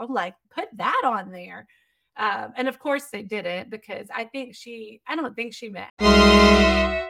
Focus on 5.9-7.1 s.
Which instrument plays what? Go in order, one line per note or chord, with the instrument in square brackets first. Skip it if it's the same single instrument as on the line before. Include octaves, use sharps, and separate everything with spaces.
[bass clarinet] C2 [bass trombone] G#3 [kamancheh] F#4 E5 [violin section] C6 D#6 F6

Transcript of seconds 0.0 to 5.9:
Or like, put that on there. Um, and of course they didn't because I think she, I don't think she meant